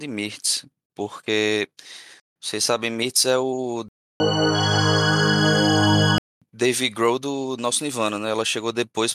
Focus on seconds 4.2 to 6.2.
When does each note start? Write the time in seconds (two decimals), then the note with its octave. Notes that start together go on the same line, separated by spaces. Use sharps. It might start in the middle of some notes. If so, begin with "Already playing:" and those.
Already playing: G#2 D#3 F#6
4.51 G#6
5.38 G#6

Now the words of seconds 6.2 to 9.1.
Dave Grohl do nosso Nirvana, né? Ela chegou depois